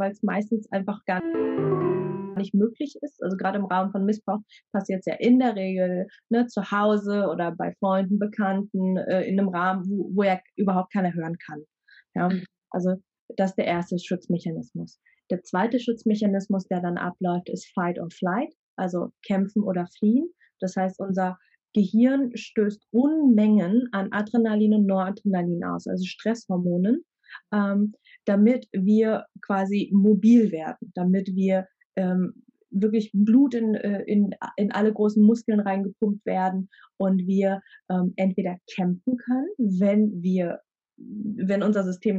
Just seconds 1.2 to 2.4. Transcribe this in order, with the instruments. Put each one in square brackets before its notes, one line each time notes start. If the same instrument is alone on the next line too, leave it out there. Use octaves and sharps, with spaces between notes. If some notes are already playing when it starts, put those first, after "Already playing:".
Already playing: [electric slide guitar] E4
[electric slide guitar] C4 [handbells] A4
[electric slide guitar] D#3 [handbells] G4
[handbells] F#4
[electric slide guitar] G3 [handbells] F4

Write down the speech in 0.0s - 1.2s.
weil es meistens einfach gar